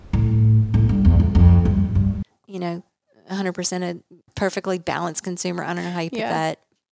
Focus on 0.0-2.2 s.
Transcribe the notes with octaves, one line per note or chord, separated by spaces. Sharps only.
A2
A2
G2
E2
F2
F2
G2
G2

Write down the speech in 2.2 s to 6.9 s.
you know, 100% a perfectly balanced consumer. I don't know how you put Yeah. that.